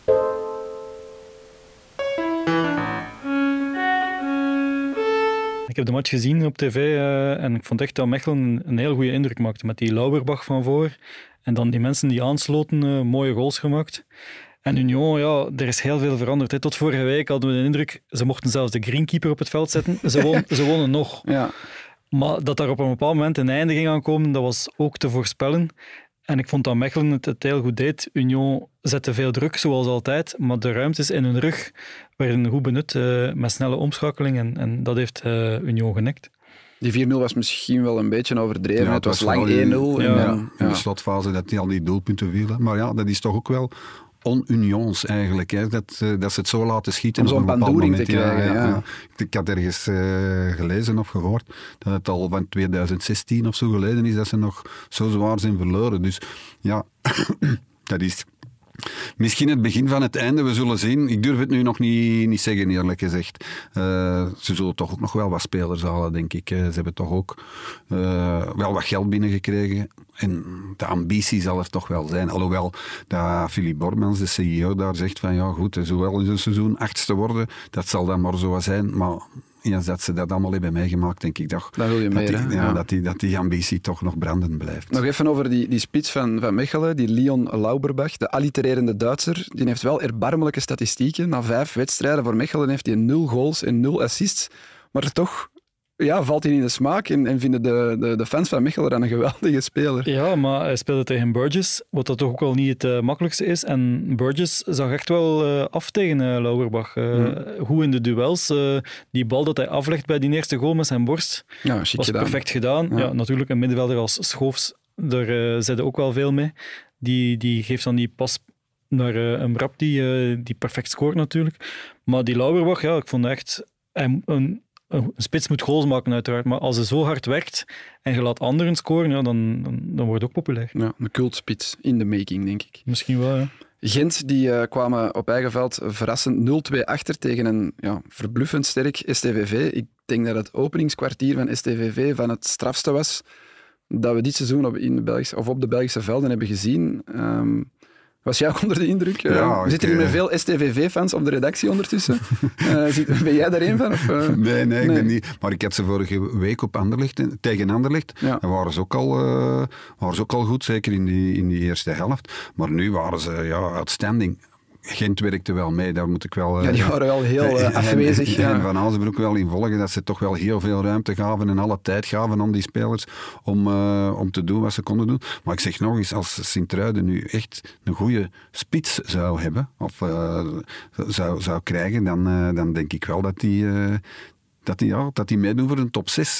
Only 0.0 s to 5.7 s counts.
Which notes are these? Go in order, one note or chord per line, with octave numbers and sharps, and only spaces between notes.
A4 C5 D#5
C#5
E4
E3
D4
A1
C#4
F#4
C#4
A4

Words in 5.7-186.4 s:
Ik heb de match gezien op tv eh, en ik vond echt dat Mechelen een heel goede indruk maakte. Met die Lauberbach van voor en dan die mensen die aansloten, eh, mooie goals gemaakt. En Union, ja, er is heel veel veranderd. Hè. Tot vorige week hadden we de indruk, ze mochten zelfs de greenkeeper op het veld zetten. Ze, won, ze wonnen nog. Ja, Maar dat daar op een bepaald moment een einde ging aankomen, dat was ook te voorspellen. En ik vond dat Mechelen het, het heel goed deed. Union zette veel druk, zoals altijd, maar de ruimtes in hun rug werden goed benut eh, met snelle omschakeling en, en dat heeft eh, Union genekt. die 4-0 was misschien wel een beetje overdreven. het was lang 1-0. vooral en in, ja, in de slotfase dat die al die doelpunten vielen. Maar ja, dat is toch ook wel on-unions eigenlijk. Hè. Dat, eh, dat ze het zo laten schieten. Om zo'n pandoering te krijgen, ja. Ik, ik had ergens eh, gelezen of gehoord dat het al van 2016 of zo geleden is dat ze nog zo zwaar zijn verloren. Dus ja, dat is Misschien het begin van het einde, we zullen zien. Ik durf het nu nog niet, niet zeggen, eerlijk gezegd. Uh, ze zullen toch ook nog wel wat spelers halen, denk ik. Ze hebben toch ook uh, wel wat geld binnengekregen. En de ambitie zal er toch wel zijn. Alhoewel dat Philip Bormans, de CEO, daar zegt van ja goed, zowel in een seizoen achtste worden, dat zal dan maar zo zijn. Maar ja, dat ze dat allemaal hebben meegemaakt, denk ik toch. Dat wil je dat, meer, die, ja, Dat, die, dat die ambitie toch nog brandend blijft. Nog even over die, die spits van, van Mechelen, die Leon Lauberbach, de allitererende Duitser. Die heeft wel erbarmelijke statistieken. Na vijf wedstrijden voor Mechelen heeft hij nul goals en nul assists. Maar toch ja, valt hij in de smaak en, en vinden de, de, de, fans van Mechelen dan een geweldige speler. Ja, maar hij speelde tegen Burgess, wat dat toch ook wel niet het uh, makkelijkste is. En Burgess zag echt wel uh, af tegen uh, Lauerbach. Hmm. Hoe in de duels. die bal dat hij aflegt bij die eerste goal met zijn borst, ja, was gedaan. perfect gedaan. Ja. natuurlijk, een middenvelder als Schoofs, daar uh, zette ook wel veel mee. Die, die geeft dan die pas naar een rap die, die perfect scoort natuurlijk. Maar die Lauerbach, ja, ik vond echt... Hij, een, een spits moet goals maken, uiteraard. Maar als ze zo hard werkt en je laat anderen scoren, ja, dan, dan, dan wordt het ook populair. Ja, een cultspits in de making, denk ik. Misschien wel, ja. Gent die, uh, kwamen op eigen veld verrassend 0-2 achter tegen een ja, verbluffend sterk STVV. Ik denk dat het openingskwartier van STVV van het strafste was dat we dit seizoen op, in de Belgische, of op de Belgische velden hebben gezien. Um, was jij ook onder de indruk? Ja, uh, zitten hier met veel STVV-fans op de redactie ondertussen. uh, ben jij daar een van? Of, uh... nee, nee, ik ben niet. Maar ik had ze vorige week op Anderlecht, tegen Anderlecht. Ja. En waren ze, ook al, waren ze ook al goed, zeker in die, in die eerste helft. Maar nu waren ze ja, outstanding. Gent werkte wel mee, daar moet ik wel... ja, die waren wel heel uh, afwezig. En, ja. en Van ook wel in volgen dat ze toch wel heel veel ruimte gaven en alle tijd gaven aan die spelers om, uh, om te doen wat ze konden doen. Maar ik zeg nog eens, als Sint-Truiden nu echt een goede spits zou hebben, of uh, zou, zou krijgen, dan, dan denk ik wel dat die... dat die, ja, dat die meedoen voor een top 6.